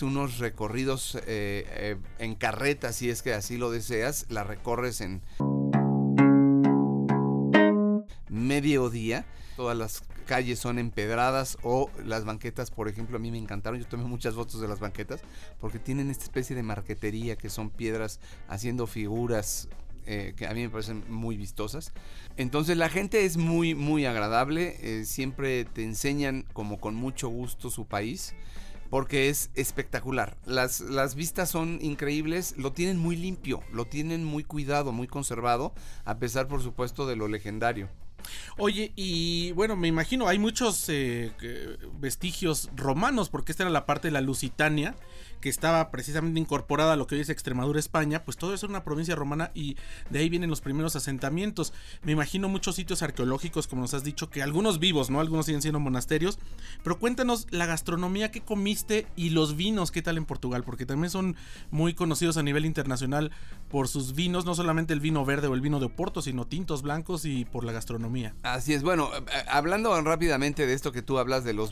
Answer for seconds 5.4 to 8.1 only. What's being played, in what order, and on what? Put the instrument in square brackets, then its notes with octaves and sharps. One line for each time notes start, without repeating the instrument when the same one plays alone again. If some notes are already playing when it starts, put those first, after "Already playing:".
Already playing: [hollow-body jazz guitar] C#2
C#2
C#3
C#2
C#2
G#3 D#4 D#5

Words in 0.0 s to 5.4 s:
unos recorridos en carreta, si es que así lo deseas, la recorres en